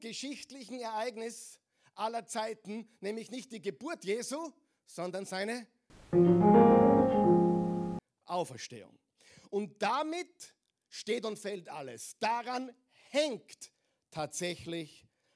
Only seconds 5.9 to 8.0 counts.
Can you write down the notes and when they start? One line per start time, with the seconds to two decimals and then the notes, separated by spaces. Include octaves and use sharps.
6.13 F3
6.26 F#3
6.40 G#3
6.54 A#3
6.69 C4
6.82 C#4
6.97 C4
7.11 G#3
7.24 F3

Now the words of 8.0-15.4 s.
Auferstehung. Und damit steht und fällt alles. Daran hängt tatsächlich